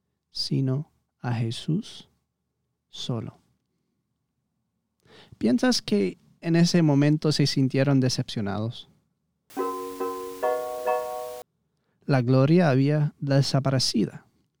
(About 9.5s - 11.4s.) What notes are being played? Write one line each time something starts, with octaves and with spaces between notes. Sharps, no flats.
C#4 F#4 A#4
C#4 F#4 A#4
B4 D#5 F#5 A#5 C#6
B4 D#5 F#5 A#5 C#6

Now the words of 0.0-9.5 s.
sino a Jesús solo. ¿Piensas que en ese momento se sintieron decepcionados?